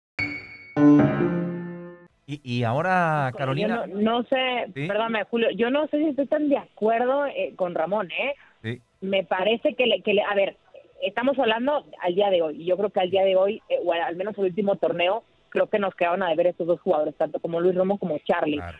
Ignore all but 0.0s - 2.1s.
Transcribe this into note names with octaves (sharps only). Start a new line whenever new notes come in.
C#7
D3
C#2
F3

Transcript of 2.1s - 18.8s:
Y, y ahora, Carolina. Yo no, no sé, Sí. perdóname, Julio, yo no sé si estoy tan de acuerdo eh, con Ramón, ¿eh? Sí. me parece que le, que le- a ver, estamos hablando al día de hoy, y yo creo que al día de hoy, eh, o al menos el último torneo, creo que nos quedaron a deber estos dos jugadores, tanto como Luis Romo como Charlie.